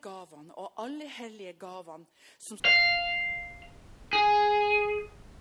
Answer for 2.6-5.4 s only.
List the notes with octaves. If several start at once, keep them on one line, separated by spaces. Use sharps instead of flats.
F5
G#4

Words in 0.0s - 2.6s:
gavene og alle hellige gavene som